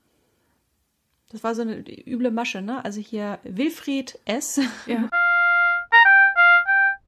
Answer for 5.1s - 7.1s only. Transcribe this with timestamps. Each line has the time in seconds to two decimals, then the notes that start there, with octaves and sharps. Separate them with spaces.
5.13 F5
5.93 A#5
6.05 G5
6.37 F5
6.67 G5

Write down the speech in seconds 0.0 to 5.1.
Das war so eine üble Masche, ne? Also hier Wilfried S., Ja.